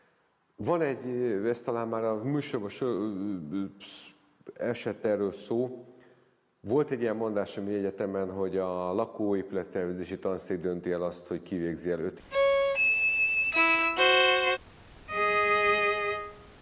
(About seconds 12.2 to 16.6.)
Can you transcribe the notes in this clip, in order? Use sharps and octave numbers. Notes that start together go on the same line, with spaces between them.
C#5
E7
E4 E6
F#4 C5
G#4 D#5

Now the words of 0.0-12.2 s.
Van egy, ez talán már a műsorban esett erről szó, volt egy ilyen mondás a mi egyetemen, hogy a lakóépülettervezési tanszék dönti el azt, hogy kivégzi el öt